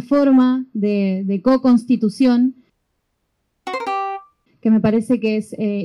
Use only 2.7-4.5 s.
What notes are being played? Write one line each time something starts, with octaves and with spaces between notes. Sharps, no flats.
F#4
C5
A#4
G4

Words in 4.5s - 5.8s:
que me parece que es eh,